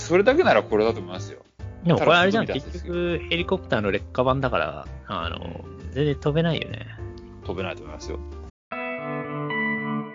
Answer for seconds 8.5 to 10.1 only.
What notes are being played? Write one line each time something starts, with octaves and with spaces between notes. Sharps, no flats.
B3 E5
D3
D3
A3 B5
D3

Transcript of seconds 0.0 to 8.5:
それだけならこれだと思いますよ。でもこれあれじゃん、結局ヘリコプターの劣化版だから、あの、全然飛べないよね。飛べないと思いますよ。